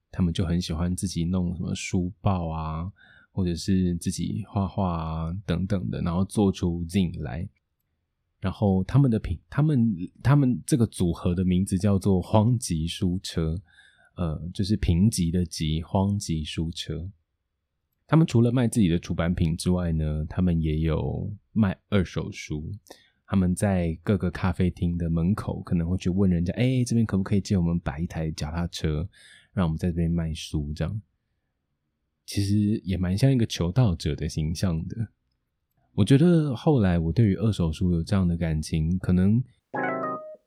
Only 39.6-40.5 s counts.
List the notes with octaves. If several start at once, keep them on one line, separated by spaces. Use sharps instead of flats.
C3 D#3 F#3 C4 G#5
F#5
E5
D#5